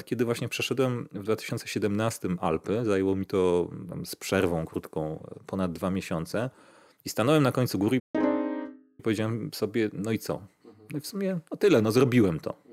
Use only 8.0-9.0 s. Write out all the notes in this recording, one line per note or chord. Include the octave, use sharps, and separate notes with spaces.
C4 D4 D#4 G#4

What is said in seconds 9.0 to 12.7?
powiedziałem sobie, no i co? No i w sumie no tyle, no zrobiłem to.